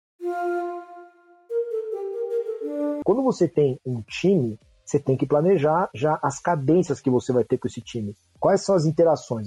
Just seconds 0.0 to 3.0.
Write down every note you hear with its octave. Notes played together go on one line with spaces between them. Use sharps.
F4
A#4
A4
G4
A#4
A#4
A4
D4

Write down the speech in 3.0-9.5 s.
Quando você tem um time, você tem que planejar já as cadências que você vai ter com esse time. Quais são as interações?